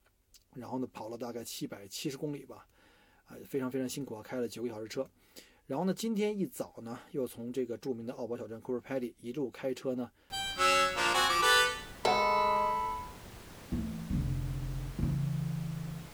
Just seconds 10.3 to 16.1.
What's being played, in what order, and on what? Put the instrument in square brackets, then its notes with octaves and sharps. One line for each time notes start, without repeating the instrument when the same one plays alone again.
[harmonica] G5
F#3 C#4 E6
F3 A#3 D4
C4 F#4 G#5
F3 D6
G4 A4 B4
[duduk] G#3 [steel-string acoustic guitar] A4 [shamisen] A#4 F#5 [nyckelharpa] B5
[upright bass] E3 A3
F1 D3
C#3 E3